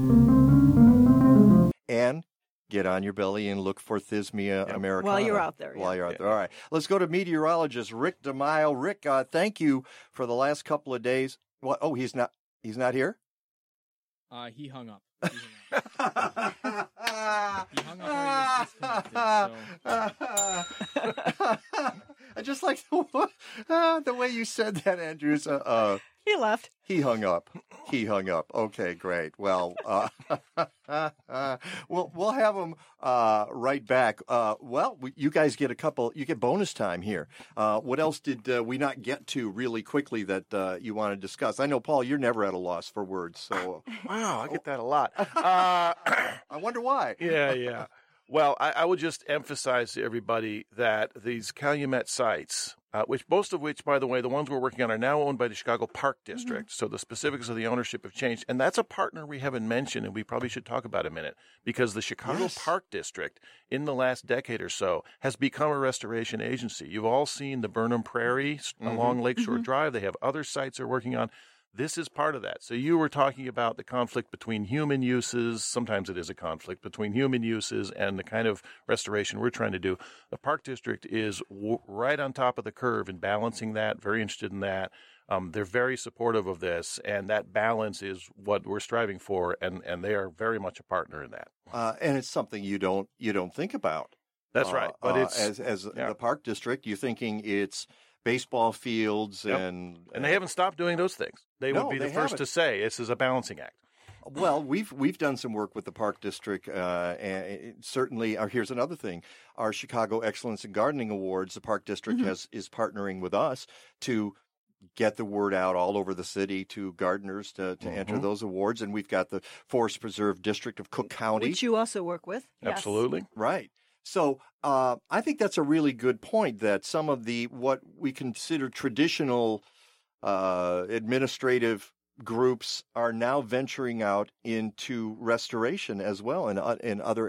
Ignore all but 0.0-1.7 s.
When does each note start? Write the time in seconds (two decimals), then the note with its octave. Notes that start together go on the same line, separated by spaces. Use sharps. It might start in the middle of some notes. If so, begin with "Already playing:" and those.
Already playing: C3
0.09 C#2 A#3
0.28 C#2 C4
0.48 D3 C#4
0.67 G2
0.77 A#3
0.87 G#1 B3
1.06 C3 C4
1.21 C3 C4
1.35 G#3
1.45 D2
1.50 F3